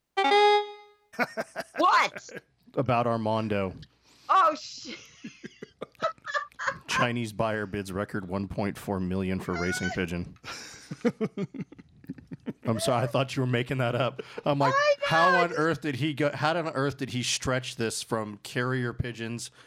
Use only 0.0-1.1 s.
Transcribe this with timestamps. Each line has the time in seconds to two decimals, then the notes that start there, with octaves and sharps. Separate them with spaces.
0.17 G4
0.24 C#4
0.31 G#4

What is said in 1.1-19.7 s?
What? about Armando. Oh shit! Chinese buyer bids record 1.4 million for racing pigeon. I'm sorry, I thought you were making that up. I'm like, I how on earth did he go? How on earth did he stretch this from carrier pigeons